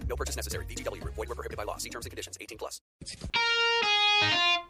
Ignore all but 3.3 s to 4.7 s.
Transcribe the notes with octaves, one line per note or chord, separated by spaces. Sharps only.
A#4
G#4
D#4
F4